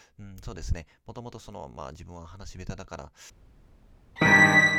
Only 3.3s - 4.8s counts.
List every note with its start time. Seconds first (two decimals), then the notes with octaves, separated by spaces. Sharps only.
4.21 G2 D#3 B6